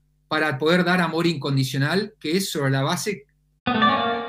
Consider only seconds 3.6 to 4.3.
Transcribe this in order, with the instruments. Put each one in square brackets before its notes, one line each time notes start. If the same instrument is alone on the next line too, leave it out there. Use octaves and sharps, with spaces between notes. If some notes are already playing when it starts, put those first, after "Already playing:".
[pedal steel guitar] B3
A3
D5
C#4
A#3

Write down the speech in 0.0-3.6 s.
para poder dar amor incondicional, que es sobre la base